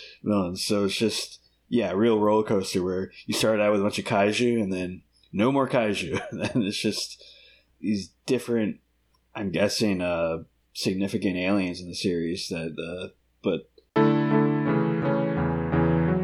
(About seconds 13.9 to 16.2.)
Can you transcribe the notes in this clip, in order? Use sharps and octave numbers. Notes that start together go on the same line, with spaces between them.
D3 A3 E4 A4
D3 A3 E4 A4
C#3 E3 A3 C#4
C#3 E3 A3 C#4
E2 C#3 E3
E2 C#3 E3
F#3